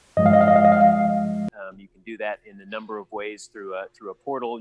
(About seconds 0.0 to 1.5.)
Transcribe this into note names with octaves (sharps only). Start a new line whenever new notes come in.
G2 F3 G#3 D#5
F5
D#5
F5
D#5
F5
D#5
F5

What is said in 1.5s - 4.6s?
Um, you can do that in a number of ways through a through a portal.